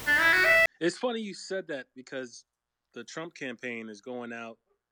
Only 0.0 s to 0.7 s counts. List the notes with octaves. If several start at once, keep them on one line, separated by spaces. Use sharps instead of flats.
D4
E4
F#4
E5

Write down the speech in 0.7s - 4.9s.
It's funny you said that because the Trump campaign is going out